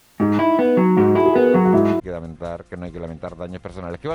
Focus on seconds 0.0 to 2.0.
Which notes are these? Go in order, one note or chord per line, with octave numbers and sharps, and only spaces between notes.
G#2 D#4
E4
B3
F#3
G#2 F#4
E4 G#4
G#4
B3 A#4
F#3 F#4
F#4
G#2 E4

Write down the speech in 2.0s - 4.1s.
que lamentar que no hay que lamentar daños personales. ¿Qué va